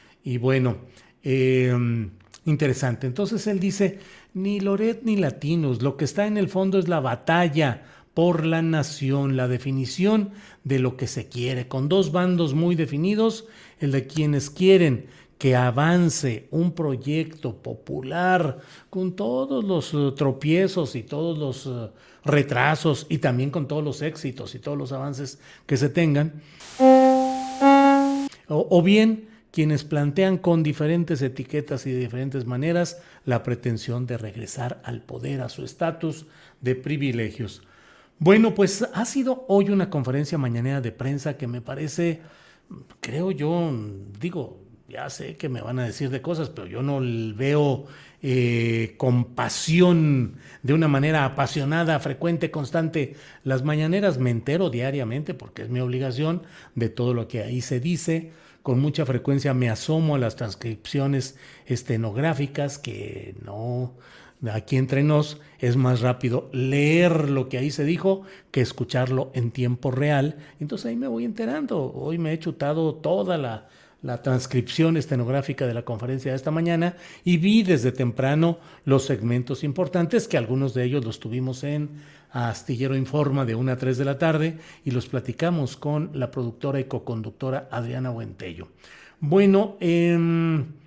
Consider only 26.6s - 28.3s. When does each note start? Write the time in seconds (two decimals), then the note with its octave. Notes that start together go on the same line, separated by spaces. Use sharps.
26.79 C4
27.62 C#4